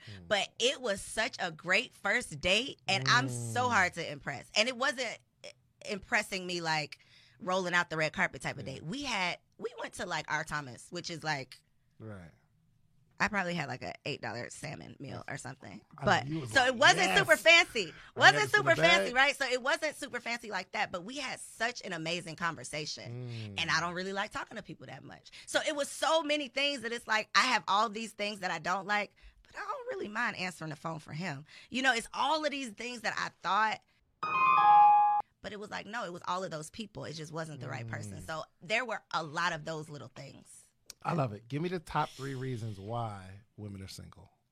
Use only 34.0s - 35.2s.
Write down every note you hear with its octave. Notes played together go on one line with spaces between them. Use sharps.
D#6
C6
D6
G#5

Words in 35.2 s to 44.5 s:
but it was like, no, it was all of those people. It just wasn't the right person. Mm. So there were a lot of those little things. I love it. Give me the top three reasons why women are single.